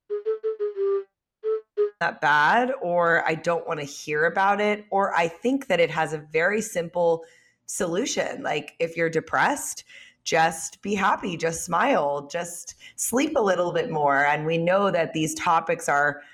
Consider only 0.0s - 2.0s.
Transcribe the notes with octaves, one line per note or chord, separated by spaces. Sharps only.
G#4
A4
A4
G#4
G4
A4
G#4